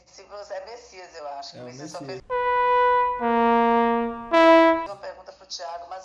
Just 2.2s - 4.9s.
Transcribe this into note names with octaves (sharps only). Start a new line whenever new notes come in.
B4
A#3
E4